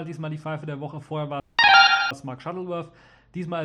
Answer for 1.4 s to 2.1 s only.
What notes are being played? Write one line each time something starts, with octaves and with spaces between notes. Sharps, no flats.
A#5
G#5
G5
F6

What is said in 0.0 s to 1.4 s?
diesmal die Pfeife der Woche. Vorher war